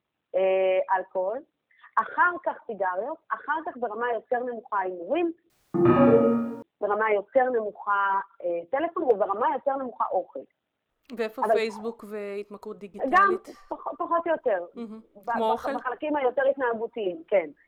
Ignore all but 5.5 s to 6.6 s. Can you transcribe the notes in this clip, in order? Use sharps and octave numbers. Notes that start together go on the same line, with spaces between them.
F3
B2
C#4
A#3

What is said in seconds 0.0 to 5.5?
אה, אלכוהול, אחר כך סיגריות, אחר כך ברמה יותר נמוכה הימורים,